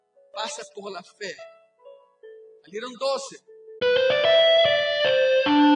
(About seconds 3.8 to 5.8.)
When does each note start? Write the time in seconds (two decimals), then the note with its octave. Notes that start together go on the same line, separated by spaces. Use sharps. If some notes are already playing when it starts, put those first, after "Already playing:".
3.82 B4
3.97 C5
4.10 D5
4.25 E5
4.65 D5
5.05 C5
5.46 D4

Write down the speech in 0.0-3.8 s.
Passa por la fé. Salieron 12.